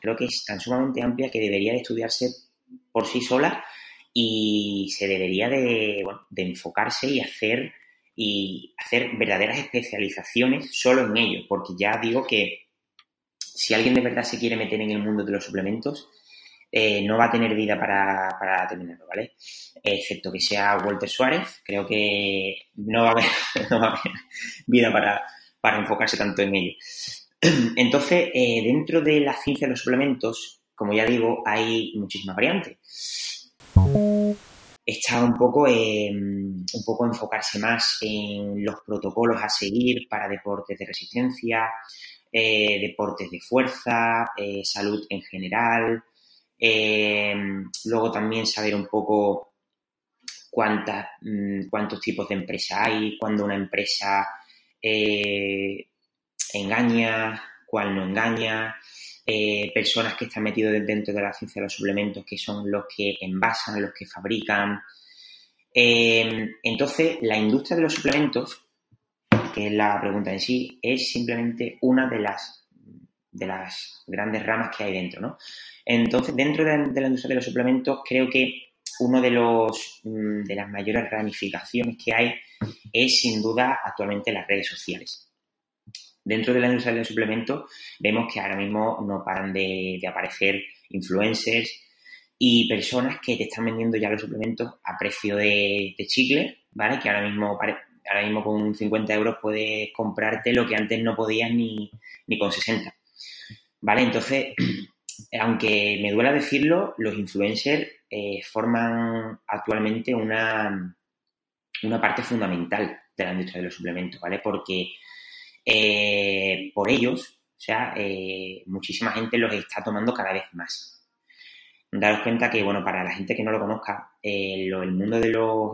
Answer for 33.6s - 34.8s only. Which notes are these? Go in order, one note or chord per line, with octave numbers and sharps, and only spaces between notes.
F#2
C#3
G#3